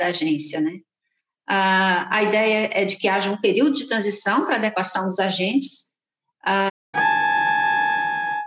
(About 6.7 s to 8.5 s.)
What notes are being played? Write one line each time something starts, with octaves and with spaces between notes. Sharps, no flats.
G#5 A5